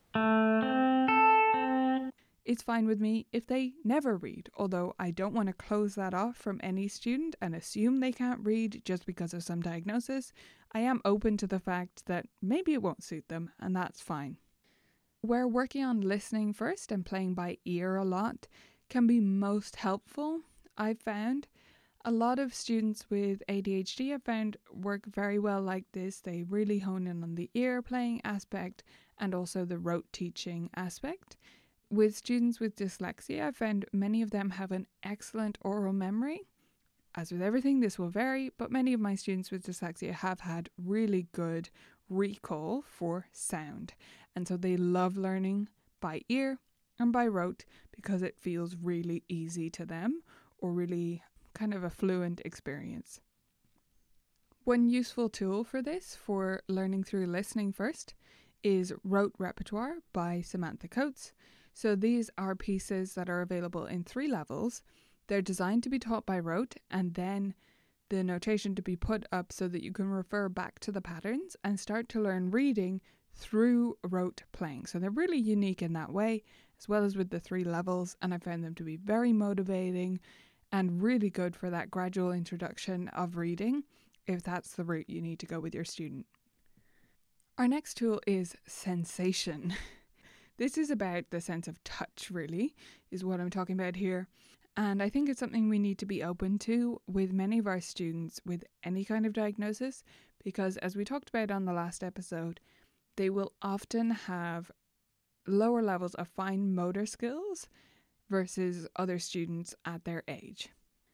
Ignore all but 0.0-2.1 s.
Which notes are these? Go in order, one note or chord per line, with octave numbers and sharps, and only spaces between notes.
A3
C4
A4
C4